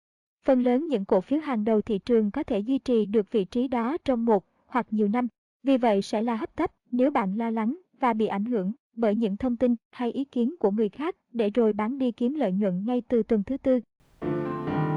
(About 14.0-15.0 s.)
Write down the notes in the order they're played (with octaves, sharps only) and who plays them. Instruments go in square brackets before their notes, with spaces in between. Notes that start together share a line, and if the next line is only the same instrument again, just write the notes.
[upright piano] D3 [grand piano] F3 A3
[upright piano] C4
[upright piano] D3 [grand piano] D#3 G3